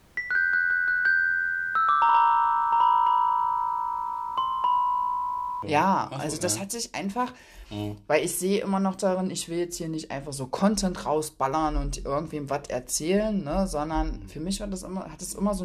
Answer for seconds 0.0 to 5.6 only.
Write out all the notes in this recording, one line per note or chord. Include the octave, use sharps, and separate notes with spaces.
B6
F#6
G6
F#6
F#6
F#6
G6
E6
D6
A#5
B5
A#5
A#5
B5
B5
C6
B5